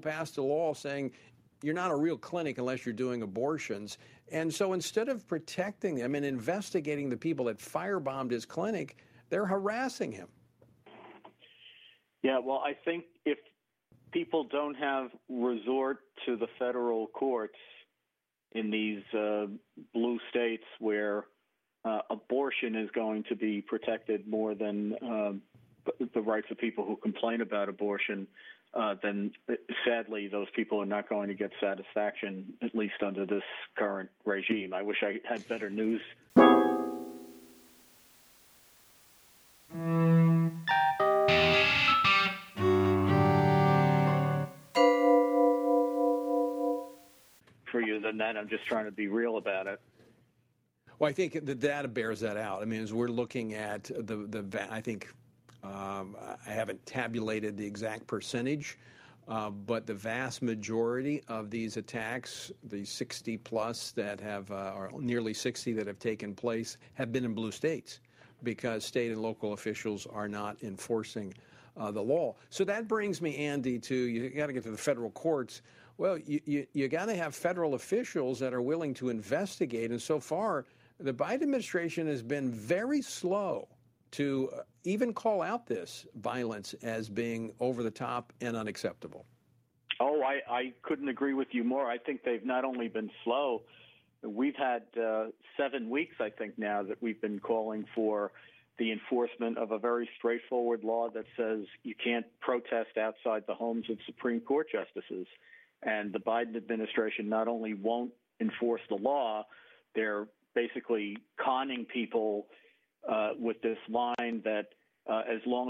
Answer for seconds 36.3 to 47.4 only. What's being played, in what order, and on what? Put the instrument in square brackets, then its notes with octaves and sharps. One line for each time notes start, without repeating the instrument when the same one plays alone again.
[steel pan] B3 C4 E4 G4 G#4 C#5
[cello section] E3
[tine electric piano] G5 A#5 A6
G4 D#5
[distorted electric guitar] E2
C#4 D4
[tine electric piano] E6
[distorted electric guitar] G3 [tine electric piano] D6
[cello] G2 [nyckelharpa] F#4
[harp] A2 D3 A3 [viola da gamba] F#3 D5 [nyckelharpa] G4
[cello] C4
[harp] C5 C#5 F#5
[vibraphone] D4 B4 C5 F5 B5